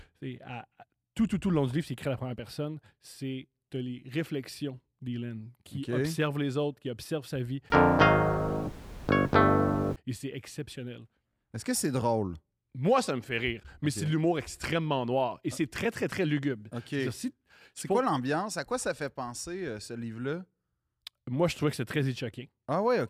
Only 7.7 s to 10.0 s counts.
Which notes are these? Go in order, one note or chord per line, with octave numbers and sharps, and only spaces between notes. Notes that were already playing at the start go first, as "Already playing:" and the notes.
F2 D3 A#4
G#1 D#3 F#3 D#5 F5
G1 C#5
G1 G2 A3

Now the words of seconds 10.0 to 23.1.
Et c'est exceptionnel. Est-ce que c'est drôle? Moi, ça me fait rire. Mais c'est de l'humour extrêmement noir. Et c'est très, très, très lugubre. Si- C'est pour- quoi l'ambiance? À quoi ça fait penser, euh, ce livre-là? moi, je trouvais que c'est très Hitchcockien. Ah ouais, OK.